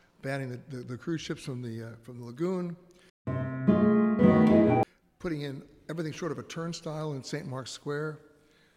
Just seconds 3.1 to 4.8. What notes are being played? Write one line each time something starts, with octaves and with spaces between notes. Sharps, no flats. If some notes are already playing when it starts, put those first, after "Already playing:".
C3
G#3 A3 F4
D#3 F#3 A3 B3
E4 G#4 D#5
B2 D4 D#4 G5